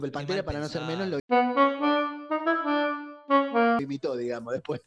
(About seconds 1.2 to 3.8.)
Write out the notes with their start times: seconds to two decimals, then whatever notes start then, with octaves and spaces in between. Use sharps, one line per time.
1.31 B3
1.56 C#4
1.81 D4
2.30 D#4
2.46 E4
2.63 D4
3.30 C#4
3.53 A#3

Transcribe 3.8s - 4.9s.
imitó, digamos, después.